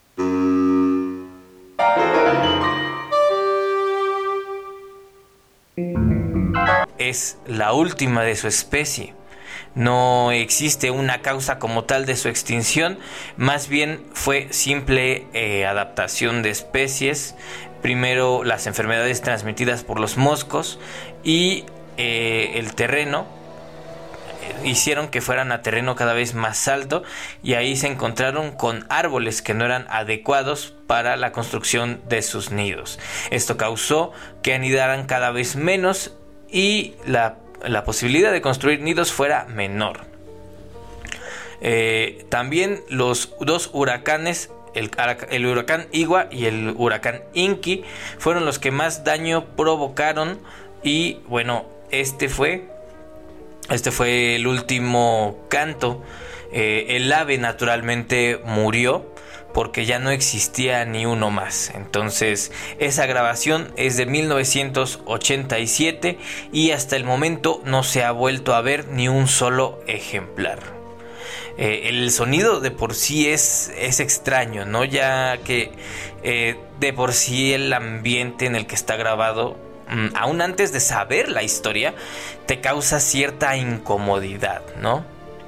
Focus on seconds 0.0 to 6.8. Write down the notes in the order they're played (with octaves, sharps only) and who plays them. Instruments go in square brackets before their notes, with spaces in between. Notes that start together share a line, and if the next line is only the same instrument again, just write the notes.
[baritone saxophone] F#2
[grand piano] D5 F5 G5 A#5
E3 C4 F#4 G#4 A4 C5
D#4 E4 A#4 B4 C#5
C#3 F3
F2 D#4 F#7
C6 D6 A#6
[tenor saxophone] D5
G4
[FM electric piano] F3
D#2 A2
G1 E3
F#2 E3
F5 G5 C6 E6 F#6
C#5 D#5 F#5 A5 G#6 B6